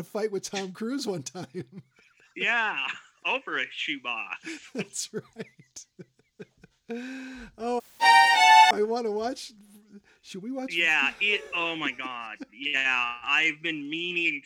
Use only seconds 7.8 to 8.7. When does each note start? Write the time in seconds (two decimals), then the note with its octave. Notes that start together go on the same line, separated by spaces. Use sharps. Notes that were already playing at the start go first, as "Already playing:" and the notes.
8.02 G5 A#5
8.36 F#5 A5